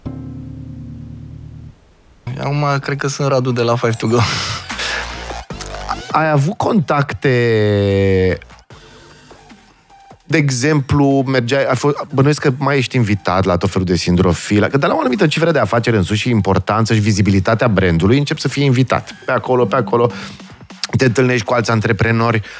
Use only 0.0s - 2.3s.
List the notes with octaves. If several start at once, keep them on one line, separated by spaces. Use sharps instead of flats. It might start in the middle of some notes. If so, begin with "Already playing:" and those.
D#2 A#2 D3 C4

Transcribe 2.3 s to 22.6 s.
Acum cred că sunt Radu de la Five to Go. Ai avut contacte de exemplu, mergeai, ai fost, bănuiesc că mai ești invitat la tot felul de sindrofile, că de la o anumită cifră de afaceri în sus și importanță și vizibilitatea brandului, încep să fie invitat. Pe acolo, pe acolo, te întâlnești cu alți antreprenori.